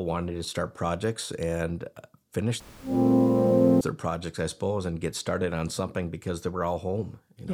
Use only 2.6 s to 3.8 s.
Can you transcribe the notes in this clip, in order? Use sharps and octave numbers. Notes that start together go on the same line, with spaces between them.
A#2 G3 A3 C4
F3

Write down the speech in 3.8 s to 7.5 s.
their projects, I suppose, and get started on something because they were all home. You know?